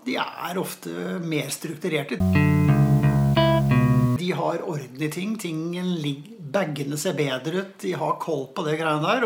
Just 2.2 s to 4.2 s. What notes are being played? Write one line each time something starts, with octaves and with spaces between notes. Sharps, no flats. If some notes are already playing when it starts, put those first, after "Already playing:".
Already playing: F#2
D3
C#2
C#2
C#2 E4
B2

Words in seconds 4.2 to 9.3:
De har orden i ting. Tingen Bagene ser bedre ut. De har koll på det greiene der.